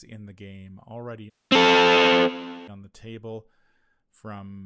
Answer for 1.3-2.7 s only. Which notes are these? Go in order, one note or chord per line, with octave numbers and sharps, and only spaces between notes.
C4 A4